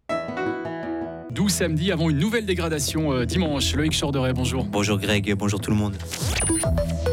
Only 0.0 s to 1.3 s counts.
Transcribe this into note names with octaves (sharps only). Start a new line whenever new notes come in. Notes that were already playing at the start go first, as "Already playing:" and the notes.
E2 E5
B3
F#4
E4
E3
E2
B3